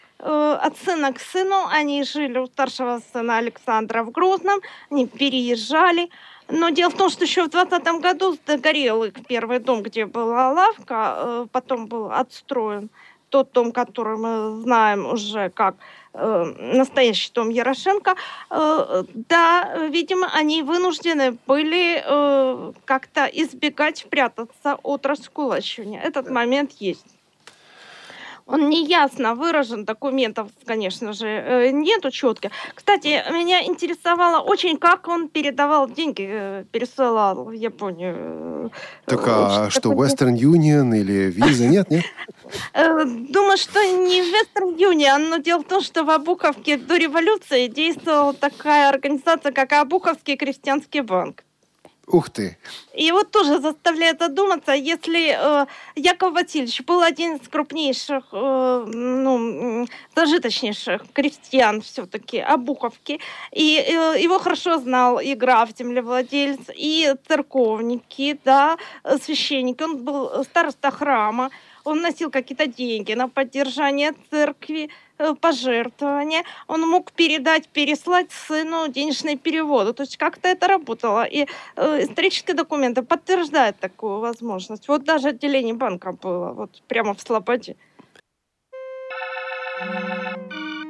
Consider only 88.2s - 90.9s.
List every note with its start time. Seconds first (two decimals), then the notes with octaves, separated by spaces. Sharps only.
88.73 C5
89.10 F#5 A5 E6
89.77 F#3 G#3
90.51 D#4 D6 F#6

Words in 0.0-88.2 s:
от сына к сыну, они жили у старшего сына Александра в Грозном, они переезжали. Но дело в том, что еще в 20 году сгорел их первый дом, где была лавка, потом был отстроен тот дом, который мы знаем уже как э, настоящий дом Ярошенко, э, да, видимо, они вынуждены были э, как-то избегать прятаться от раскулачивания. Этот момент есть. Он неясно выражен, документов, конечно же, э, нету четко. Кстати, меня интересовало очень, как он передавал деньги, э, пересылал в Японию. Э, так а что, Western Union или Visa, нет, нет? Думаю, что не Western Union, но дело в том, что в Обуховке до революции действовала такая организация, как Обуховский крестьянский банк. Ух ты! И вот тоже заставляет задуматься, если э, Яков Васильевич был один из крупнейших, э, ну, зажиточнейших крестьян все-таки, Обуховки, и э, его хорошо знал и граф землевладелец, и церковники, да, священники, он был староста храма, он носил какие-то деньги на поддержание церкви, Э, пожертвования, он мог передать, переслать сыну денежные переводы. То есть как-то это работало. И э, исторические документы подтверждают такую возможность. Вот даже отделение банка было вот прямо в Слободе.